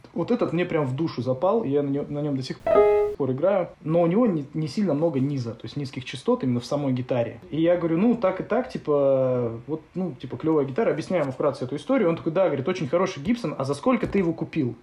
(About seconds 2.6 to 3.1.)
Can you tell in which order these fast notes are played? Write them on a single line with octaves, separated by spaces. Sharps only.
E5 D#5 G#4